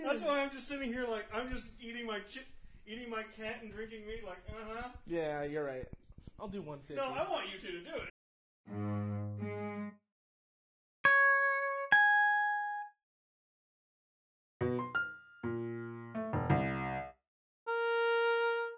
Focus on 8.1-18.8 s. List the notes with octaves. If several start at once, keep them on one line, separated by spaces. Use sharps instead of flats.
G#2
G#3
C#5
G#5
B2
C6
F6
A#2
A3
E1
C2
A#4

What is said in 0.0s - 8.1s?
that's why I'm just sitting here like I'm just eating my chi- eating my cat and drinking meat like uh huh. Yeah, you're right. I'll do one fifty. No, I want you two to do it.